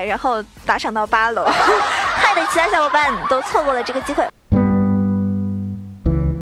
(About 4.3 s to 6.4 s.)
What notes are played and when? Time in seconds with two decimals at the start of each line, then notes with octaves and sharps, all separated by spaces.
4.52 G2 G3 A#3 B3
6.06 C#2 E3